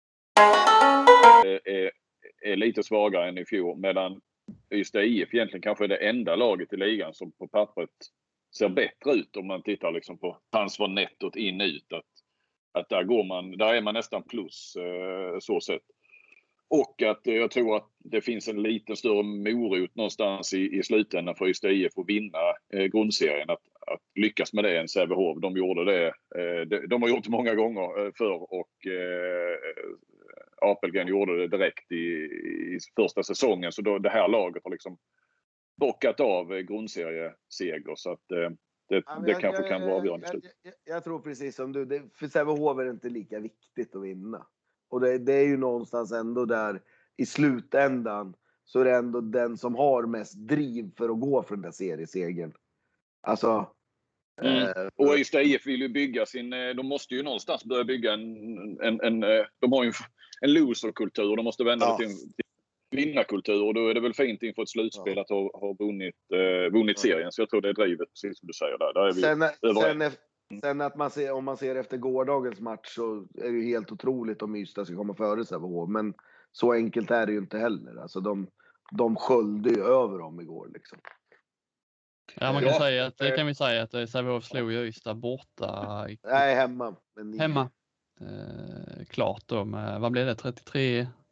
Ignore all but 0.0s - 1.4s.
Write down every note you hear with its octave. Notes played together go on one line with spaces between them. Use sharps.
G#3
F#4
A4
C#4
B4
A#3